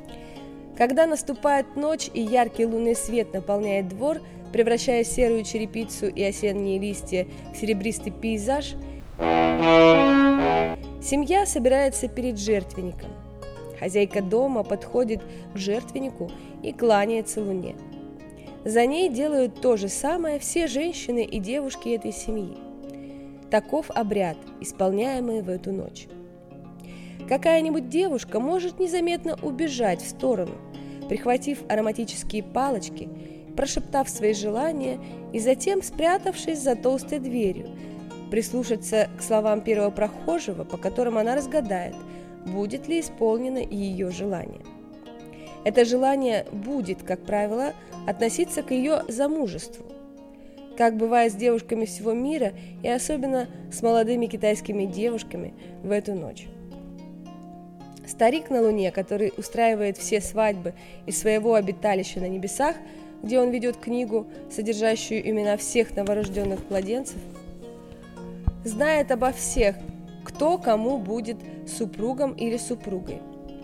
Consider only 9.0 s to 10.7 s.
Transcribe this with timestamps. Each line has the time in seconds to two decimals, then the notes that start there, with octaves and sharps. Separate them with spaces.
9.20 E2
9.59 E3
9.93 C#4
10.38 E2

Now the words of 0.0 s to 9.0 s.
Когда наступает ночь и яркий лунный свет наполняет двор, превращая серую черепицу и осенние листья в серебристый пейзаж,